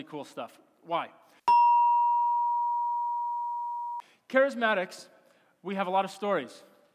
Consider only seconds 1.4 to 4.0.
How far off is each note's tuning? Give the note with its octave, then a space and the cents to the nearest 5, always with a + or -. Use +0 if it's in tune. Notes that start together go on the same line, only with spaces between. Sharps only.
A#5 +40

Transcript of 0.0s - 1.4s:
cool stuff. Why?